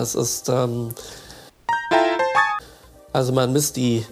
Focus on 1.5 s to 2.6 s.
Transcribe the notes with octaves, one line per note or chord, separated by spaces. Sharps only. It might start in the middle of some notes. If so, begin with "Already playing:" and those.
A#5 G6
E4 F4 A4 E5 G5 A#5
C5 A5
G#5 A5 C#6 D#6 G#6 A6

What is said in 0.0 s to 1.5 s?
es ist, ähm,